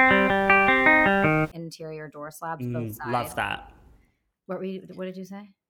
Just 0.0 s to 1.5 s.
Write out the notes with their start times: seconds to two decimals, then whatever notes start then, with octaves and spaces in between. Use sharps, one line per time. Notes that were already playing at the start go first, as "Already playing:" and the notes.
Already playing: C4
0.11 G3
0.30 G3
0.50 G4
0.68 C4
0.86 D#4
1.06 G3
1.24 D#3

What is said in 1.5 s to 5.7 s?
interior door slabs both Mm, sides. love that. What, were you, what did you say?